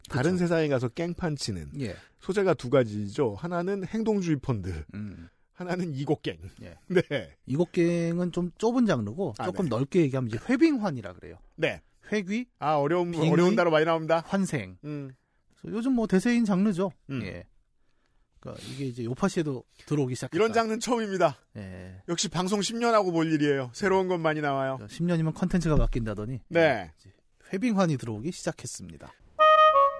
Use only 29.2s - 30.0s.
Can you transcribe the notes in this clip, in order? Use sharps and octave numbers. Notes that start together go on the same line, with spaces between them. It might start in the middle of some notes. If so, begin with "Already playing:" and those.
D#5
D#5
C#5